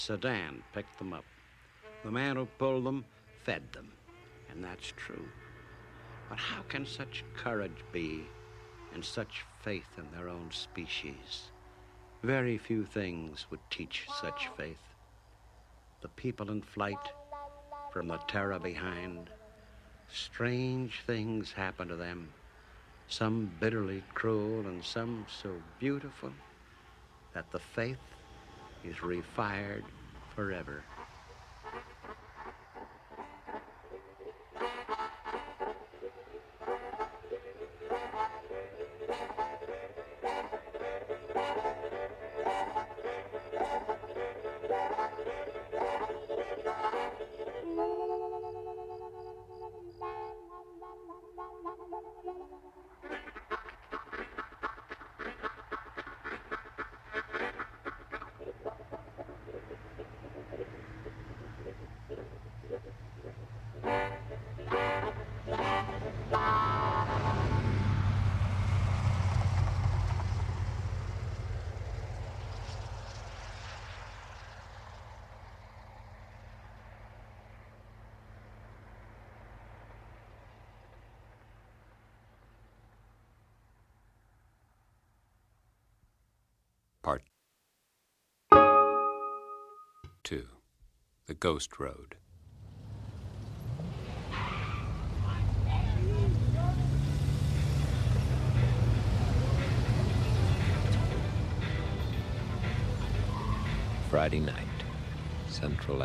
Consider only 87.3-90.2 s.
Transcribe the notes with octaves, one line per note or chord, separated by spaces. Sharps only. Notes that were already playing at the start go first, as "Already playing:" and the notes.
G#4 C#5 D#6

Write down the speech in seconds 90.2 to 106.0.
2 The Ghost Road. Friday night, Central